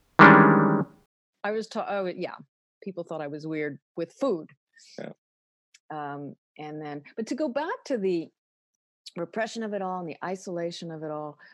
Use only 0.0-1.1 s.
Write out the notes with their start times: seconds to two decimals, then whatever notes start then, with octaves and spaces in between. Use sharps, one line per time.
0.19 D#3 E3 G3 G#3 C#4 D4